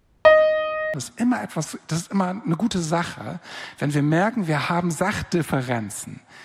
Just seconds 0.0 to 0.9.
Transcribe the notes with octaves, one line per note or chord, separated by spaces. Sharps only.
D#5